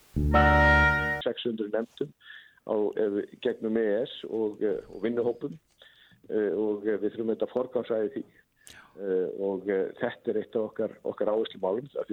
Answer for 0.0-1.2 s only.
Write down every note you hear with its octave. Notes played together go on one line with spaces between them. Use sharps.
D2
A#4 D5 F#5 E6